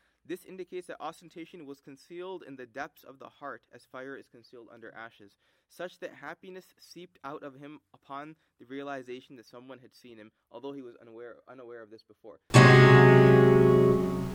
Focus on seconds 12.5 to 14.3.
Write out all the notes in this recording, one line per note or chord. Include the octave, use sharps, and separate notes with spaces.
C3 F#3 G#3 C#4